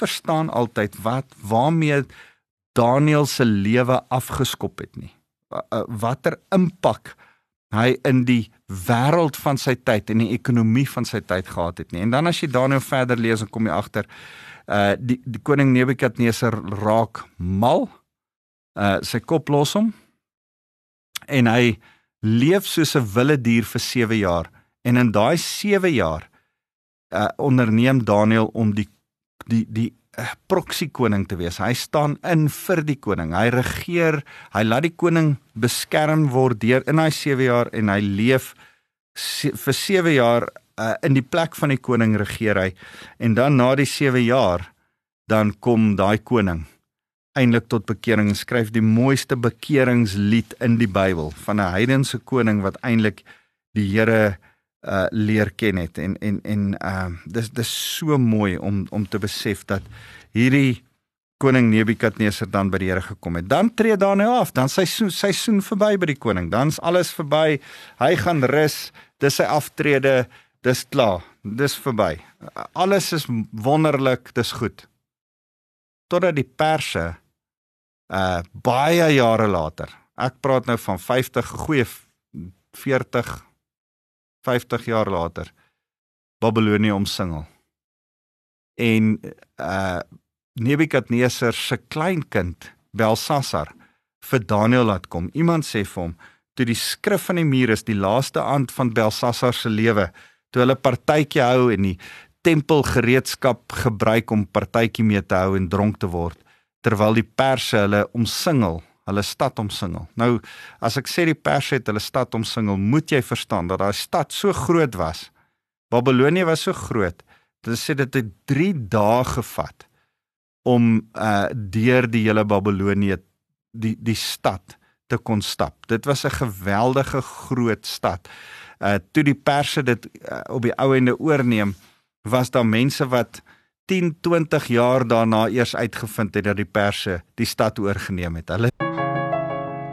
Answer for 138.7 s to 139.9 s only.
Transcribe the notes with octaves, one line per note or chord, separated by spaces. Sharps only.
E3 C#5
C#3 C#5
E3 C#5
C#3 E5
C#3 C#5
C#3